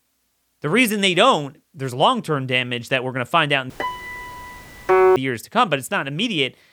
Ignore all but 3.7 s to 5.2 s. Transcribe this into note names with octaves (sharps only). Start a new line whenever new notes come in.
B5
F#3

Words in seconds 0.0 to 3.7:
The reason they don't, there's long term damage that we're going to find out in